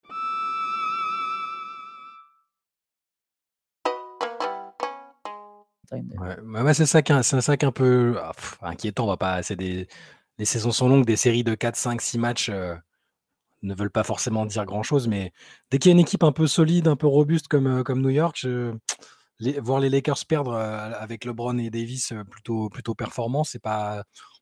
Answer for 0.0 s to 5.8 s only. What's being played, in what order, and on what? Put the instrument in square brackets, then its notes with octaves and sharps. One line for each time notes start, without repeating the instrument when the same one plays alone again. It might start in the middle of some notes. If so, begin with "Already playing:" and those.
[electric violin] D6 E6
[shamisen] F#4 B4 D#5
A#3 B3 B4
G3 B3 E4
B3 C#4
G#3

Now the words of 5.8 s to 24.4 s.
Time. C'est ça qui un peu ah, inquiétant. On va pas, des, les saisons sont longues, des séries de 4, 5, 6 matchs euh, ne veulent pas forcément dire grand chose, mais dès qu'il y a une équipe un peu solide, un peu robuste comme, euh, comme New York, voir les Lakers perdre avec LeBron et Davis plutôt, plutôt performants, c'est pas,